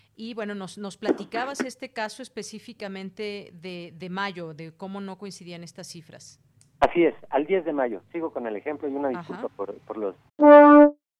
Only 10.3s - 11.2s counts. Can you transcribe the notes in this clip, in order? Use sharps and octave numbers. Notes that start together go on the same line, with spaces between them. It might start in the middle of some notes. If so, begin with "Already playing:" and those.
D4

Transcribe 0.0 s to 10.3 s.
Y bueno, nos, nos platicabas este caso específicamente de, mayo, de cómo no coincidían estas cifras. Así es, al 10 de mayo. Sigo con el ejemplo y una disculpa por, por los,